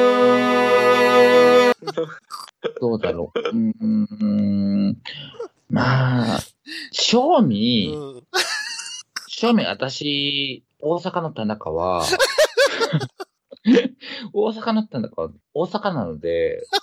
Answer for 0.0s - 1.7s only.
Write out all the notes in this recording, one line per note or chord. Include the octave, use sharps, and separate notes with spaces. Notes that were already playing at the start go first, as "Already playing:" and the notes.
Already playing: G#3 B3
B2
B2
B2
B2
E3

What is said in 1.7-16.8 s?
どうだろう。うーん、まあ、正味、うん。正味私、大阪の田中は、大阪の田中は大阪なので、